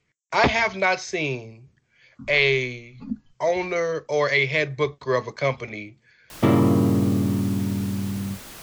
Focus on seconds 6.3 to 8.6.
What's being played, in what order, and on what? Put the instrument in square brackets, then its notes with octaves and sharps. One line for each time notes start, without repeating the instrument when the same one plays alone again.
[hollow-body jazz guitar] G2 A#2 C#3 A#3 E4